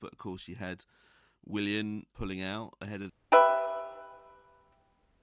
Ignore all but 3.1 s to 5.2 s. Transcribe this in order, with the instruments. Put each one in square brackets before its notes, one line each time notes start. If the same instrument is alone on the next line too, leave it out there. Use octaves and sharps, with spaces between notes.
[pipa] G4 B4 E5